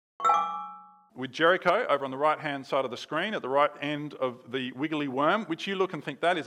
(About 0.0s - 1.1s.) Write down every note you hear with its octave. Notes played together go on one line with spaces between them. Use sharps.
G#5 C#6 D6 E6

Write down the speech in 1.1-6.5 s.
with Jericho over on the right hand side of the screen, at the right end of the Wiggly Worm, which you look and think that is